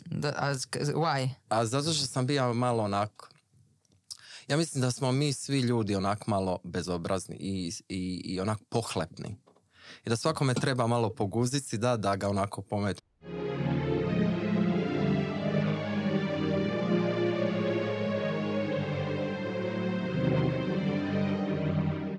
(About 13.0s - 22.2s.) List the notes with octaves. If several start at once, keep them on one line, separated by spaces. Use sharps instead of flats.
D#2 C#3 F3 G#4
A4
A2 F3 G#3 D#5
E5
F2 D3 G3 F5
E5
G#2 D#3 G#3 D5
C#5
F#2 D#3 G3 D5
A#2 F3 G#3
A2 F3 G#3 C#5
G#2 D#3 G#3
G2 D3 G3 C5
A2 F#3
E2 C3 D#3 F#3
G2 D3 G3 D5
D#5
F#2 D#3 G3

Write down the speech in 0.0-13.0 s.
Da, a, why? A zato što sam bio malo onako, ja mislim da smo mi svi ljudi onak malo bezobrazni i, i, i onak pohlepni i da svakome treba malo poguzici da, da ga onako pomet.